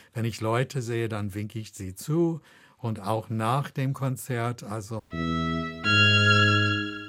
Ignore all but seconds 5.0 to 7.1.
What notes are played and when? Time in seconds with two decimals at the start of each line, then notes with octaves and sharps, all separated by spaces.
5.13 E2 E5
5.85 G#2 F6 G#6